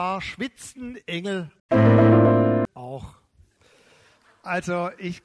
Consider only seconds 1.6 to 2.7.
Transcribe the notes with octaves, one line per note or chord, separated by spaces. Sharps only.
A2 C4 E4
A#3 D4
C4 E4
D4 F4
C4 E4